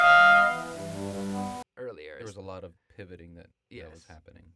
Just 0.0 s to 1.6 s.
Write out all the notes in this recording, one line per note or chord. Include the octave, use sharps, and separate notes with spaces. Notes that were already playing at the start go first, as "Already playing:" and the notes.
Already playing: D#5 F5
G3
B3
E3
G2
G2
G2
B3